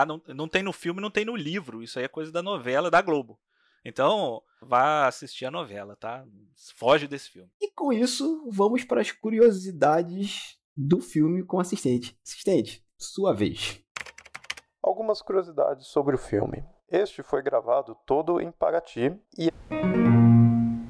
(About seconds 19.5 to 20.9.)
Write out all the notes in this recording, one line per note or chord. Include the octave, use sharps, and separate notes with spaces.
D#4
F#3
A#3
A#2